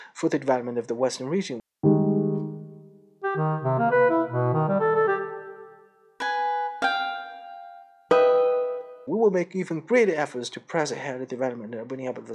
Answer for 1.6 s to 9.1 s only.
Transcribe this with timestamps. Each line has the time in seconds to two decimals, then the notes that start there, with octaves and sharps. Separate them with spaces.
1.83 D#3 G3 G#3
3.24 G4
3.36 D#3
3.62 C3
3.79 A#3
3.91 B4
4.10 E4
4.29 B2
4.53 D#3
4.68 G3
4.80 A4
4.95 A4
5.08 G4
6.20 B4 G#5
6.82 F5 G5
8.11 B4 D#5 E5 G5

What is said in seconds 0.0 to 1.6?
for the development of the western region.